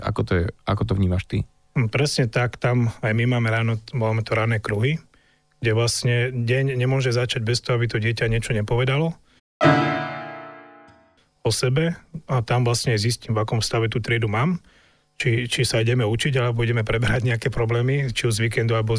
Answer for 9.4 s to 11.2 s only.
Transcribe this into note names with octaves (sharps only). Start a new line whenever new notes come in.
A#2 D3 E4 D#5 E5